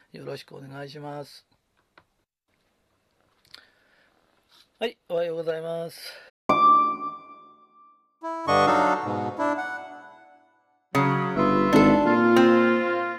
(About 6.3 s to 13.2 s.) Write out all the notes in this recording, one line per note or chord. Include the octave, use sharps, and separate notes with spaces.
D6
E4
G2 D3 D4 D#5 C#6
F#3 D4 D#4 F#4 A4 F5
G#2 B2
D4 E4
F#5
C#3 F#3
G1 F4 B4 E5
G#1 D4 A4
A#2 F4
C4